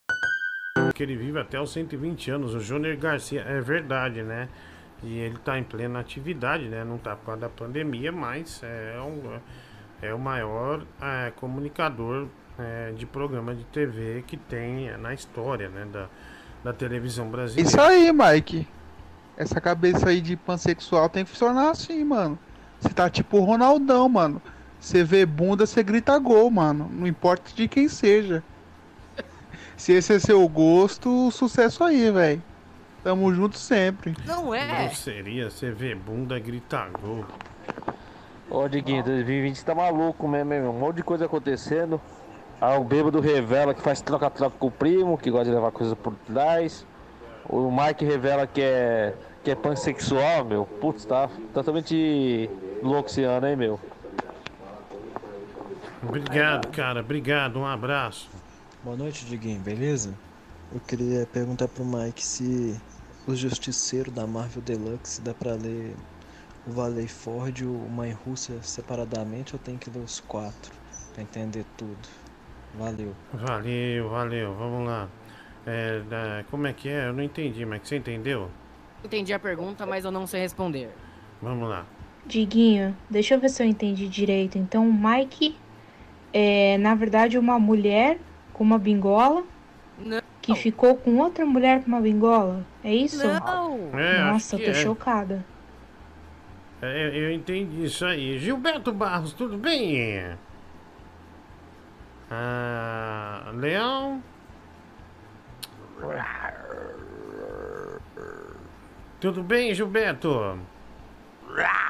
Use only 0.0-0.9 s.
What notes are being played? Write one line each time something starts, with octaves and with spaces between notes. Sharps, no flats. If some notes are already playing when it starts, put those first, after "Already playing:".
F#6
G6
C3 E3 F#6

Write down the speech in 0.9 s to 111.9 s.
que ele vive até os 120 anos. O Júnior Garcia, é verdade, né? E ele tá em plena atividade, né? Não tá por causa da pandemia, mas é, um, é o maior é, comunicador é, de programa de TV que tem na história, né? Da, da televisão brasileira. Isso aí, Mike. essa cabeça aí de pansexual tem que funcionar assim, mano. Você tá tipo o Ronaldão, mano. Você vê bunda, você grita gol, mano. Não importa de quem seja. Se esse é seu gosto, sucesso aí, velho. Tamo junto sempre. Não é? Não seria você ver bunda gritar gol. Ô, Diguinho, 2020 tá maluco mesmo, hein, meu? Um monte de coisa acontecendo. Ah, o bêbado revela que faz troca-troca com o primo, que gosta de levar coisas por trás. O Mike revela que é, que é pansexual, meu. Putz, tá totalmente louco esse ano, hein, meu? Obrigado, cara. Obrigado. Um abraço. Boa noite, Diguinho, beleza? Eu queria perguntar pro Mike se o Justiceiro da Marvel Deluxe dá pra ler o Valley Ford e o Mãe Rússia separadamente ou tem que ler os quatro pra entender tudo? Valeu. Valeu, valeu. Vamos lá. É, é, como é que é? Eu não entendi, mas você entendeu? Entendi a pergunta, mas eu não sei responder. Vamos lá. Diguinho, deixa eu ver se eu entendi direito. Então, o Mike é, na verdade, uma mulher com uma bingola Não. que ficou com outra mulher com uma bingola. É isso? Não. É, Nossa, eu tô é. chocada. É, eu entendi isso aí. Gilberto Barros, tudo bem? Ah, Leão? Tudo bem, Gilberto?